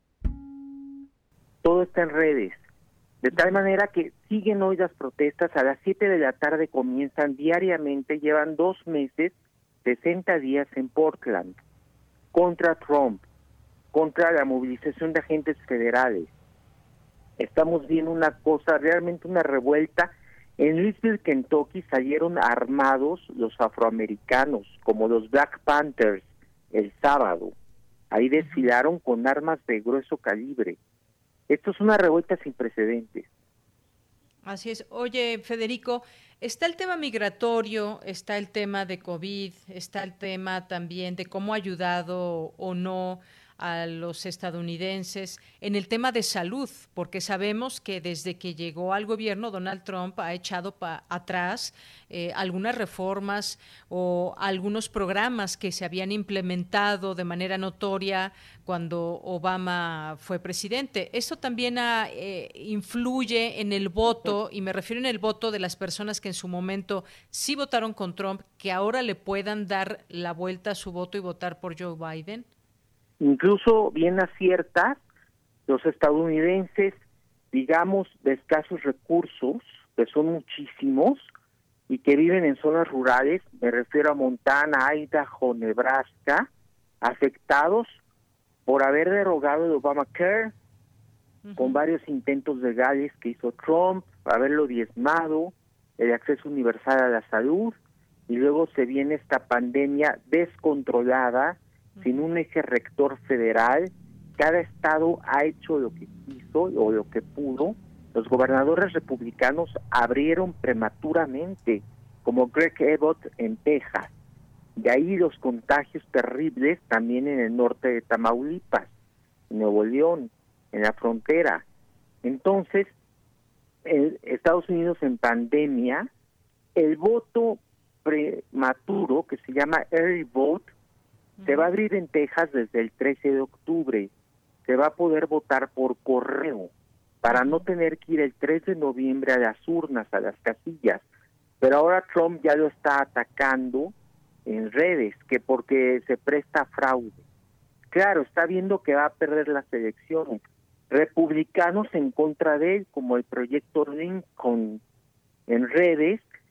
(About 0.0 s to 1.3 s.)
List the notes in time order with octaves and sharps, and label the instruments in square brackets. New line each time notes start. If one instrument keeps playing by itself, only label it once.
[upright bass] C#4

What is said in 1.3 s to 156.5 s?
todo está en redes. De tal manera que siguen hoy las protestas, a las 7 de la tarde comienzan diariamente, llevan dos meses, 60 días en Portland, contra Trump, contra la movilización de agentes federales. Estamos viendo una cosa, realmente una revuelta. En Louisville, Kentucky, salieron armados los afroamericanos, como los Black Panthers, el sábado. Ahí desfilaron con armas de grueso calibre. Esto es una revuelta sin precedentes. Así es. Oye, Federico, está el tema migratorio, está el tema de COVID, está el tema también de cómo ha ayudado o no a los estadounidenses en el tema de salud, porque sabemos que desde que llegó al gobierno Donald Trump ha echado atrás eh, algunas reformas o algunos programas que se habían implementado de manera notoria cuando Obama fue presidente. Esto también eh, influye en el voto, y me refiero en el voto de las personas que en su momento sí votaron con Trump, que ahora le puedan dar la vuelta a su voto y votar por Joe Biden incluso bien aciertas, los estadounidenses, digamos, de escasos recursos, que son muchísimos, y que viven en zonas rurales, me refiero a Montana, Idaho, Nebraska, afectados por haber derogado el Obamacare, con varios intentos legales que hizo Trump, haberlo diezmado, el acceso universal a la salud, y luego se viene esta pandemia descontrolada sin un eje rector federal, cada estado ha hecho lo que quiso o lo que pudo. Los gobernadores republicanos abrieron prematuramente, como Greg Abbott en Texas. De ahí los contagios terribles también en el norte de Tamaulipas, en Nuevo León, en la frontera. Entonces, el Estados Unidos en pandemia, el voto prematuro, que se llama early vote, se va a abrir en Texas desde el 13 de octubre. Se va a poder votar por correo para no tener que ir el 3 de noviembre a las urnas, a las casillas. Pero ahora Trump ya lo está atacando en redes, que porque se presta fraude. Claro, está viendo que va a perder las elecciones. Republicanos en contra de él, como el proyecto Lincoln en redes,